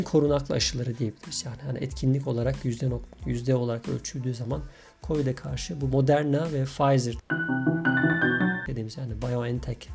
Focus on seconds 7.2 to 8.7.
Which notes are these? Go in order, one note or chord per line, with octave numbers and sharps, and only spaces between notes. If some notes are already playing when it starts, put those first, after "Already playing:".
E3 F#6
C3
E3
C3 F#6
A6
E3
A6
B2 G6
F#3 A6